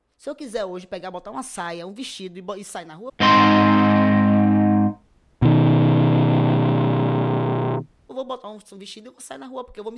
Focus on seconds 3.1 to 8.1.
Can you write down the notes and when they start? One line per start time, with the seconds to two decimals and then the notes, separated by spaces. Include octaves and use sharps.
3.20 G#2 C4 D#4 C6
5.42 B2 D#3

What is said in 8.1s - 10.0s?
eu vou botar um, um vestido e vou sair na rua, porque eu vou me